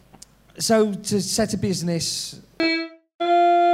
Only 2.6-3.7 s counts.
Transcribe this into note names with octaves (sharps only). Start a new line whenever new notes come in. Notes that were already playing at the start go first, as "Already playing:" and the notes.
Already playing: E4
F4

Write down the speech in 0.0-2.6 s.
so to set a business,